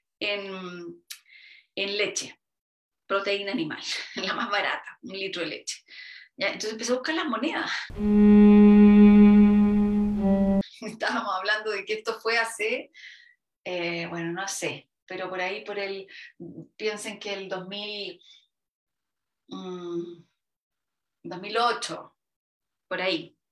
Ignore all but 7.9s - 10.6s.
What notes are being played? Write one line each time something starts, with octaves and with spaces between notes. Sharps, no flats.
G#3
G3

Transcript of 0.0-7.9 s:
en, leche, proteína animal, la más barata, un litro de leche. ¿Ya? Entonces empecé a buscar las monedas.